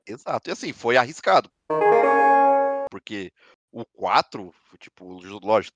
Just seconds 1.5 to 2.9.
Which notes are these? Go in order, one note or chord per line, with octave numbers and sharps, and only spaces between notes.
D#3
G#4
A#3
C#4